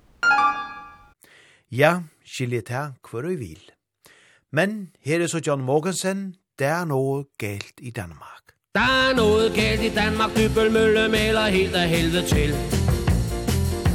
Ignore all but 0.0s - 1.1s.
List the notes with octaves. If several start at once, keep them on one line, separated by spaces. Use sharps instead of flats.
F6
G#5
D6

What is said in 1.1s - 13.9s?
Ja, skilje ta hver og vil. Men her er så John Mogensen, der er noe galt i Danmark. Der er noget galt i Danmark, dybølmølle maler helt af helvede til.